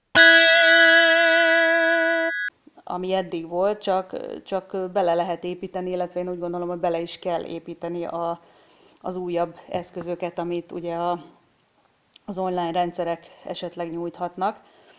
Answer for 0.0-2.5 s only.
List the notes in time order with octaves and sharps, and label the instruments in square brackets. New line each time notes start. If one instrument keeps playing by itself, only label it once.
[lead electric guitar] E4 [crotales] F#6 G#6 B6